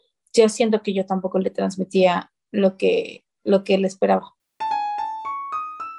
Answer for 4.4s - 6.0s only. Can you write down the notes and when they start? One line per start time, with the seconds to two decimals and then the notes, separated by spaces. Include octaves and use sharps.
4.60 A5
4.71 G#5
4.98 A5
5.25 C#6
5.52 D#6
5.80 E6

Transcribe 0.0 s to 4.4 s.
yo siento que yo tampoco le transmitía lo que, lo que él esperaba.